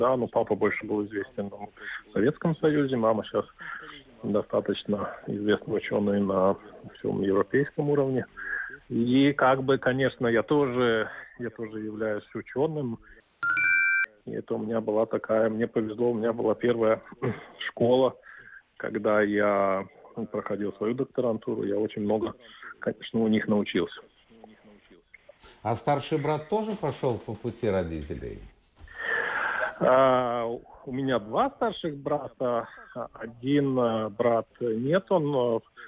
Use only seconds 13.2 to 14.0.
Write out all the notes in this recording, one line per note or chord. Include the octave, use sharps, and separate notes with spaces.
F6
F#6
D7
G6